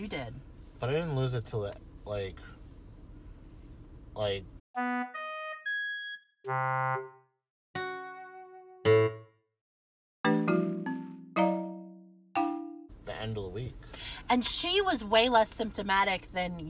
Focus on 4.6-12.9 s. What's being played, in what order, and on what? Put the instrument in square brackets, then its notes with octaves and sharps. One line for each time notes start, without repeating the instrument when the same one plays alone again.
[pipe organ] B3
D#5
G#6
C3
[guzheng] F#4
A2
[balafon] E3 A3 D4 G4 B4
F3 G3 E4 F#4
C4
F#3 E4 D5 D#5 F5 A#5
D4 E4 F5 G5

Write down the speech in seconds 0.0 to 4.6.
you did. but I didn't lose it till like, like